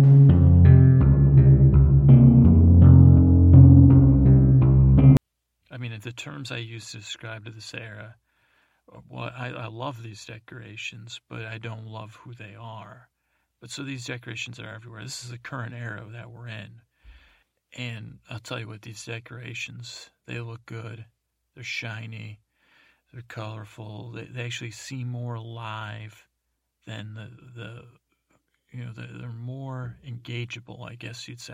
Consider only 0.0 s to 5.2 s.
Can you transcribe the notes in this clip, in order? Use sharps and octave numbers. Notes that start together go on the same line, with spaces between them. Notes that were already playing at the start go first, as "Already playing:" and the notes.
Already playing: C#3 C4
F2
C3
C#2
C3
C#2
C3 A#3
F2
C3
F2
C3 C#4
C2
C3
C2
C#3 C4